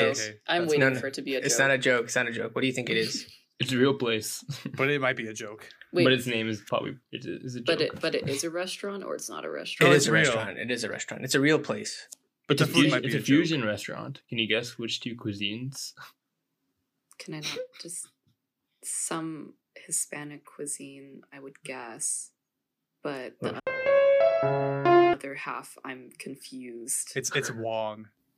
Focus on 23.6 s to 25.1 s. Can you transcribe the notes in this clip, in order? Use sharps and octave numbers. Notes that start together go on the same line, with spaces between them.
C5
C#5
E5
C#3
F4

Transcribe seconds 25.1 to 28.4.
other half I'm confused. It's it's Wong.